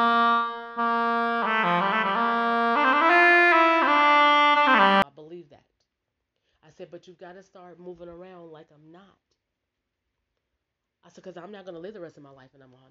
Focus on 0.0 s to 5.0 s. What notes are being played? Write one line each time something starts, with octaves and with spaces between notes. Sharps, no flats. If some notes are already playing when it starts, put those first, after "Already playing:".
Already playing: A#3
A#3
G3
A3
F3
G3
A3
G3
A#3
D4
C4
D4
E4
F4
E4
C4
D4
D4
C4
A3
G3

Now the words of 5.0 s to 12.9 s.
I believe that. I said, but you've got to start moving around like I'm not. I said, because I'm not going to live the rest of my life in Omaha,